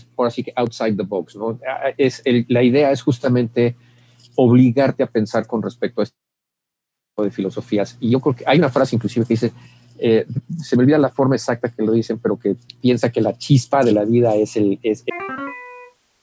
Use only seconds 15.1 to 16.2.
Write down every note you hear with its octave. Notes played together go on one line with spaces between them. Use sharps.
F4
G4
C4
C#4
B4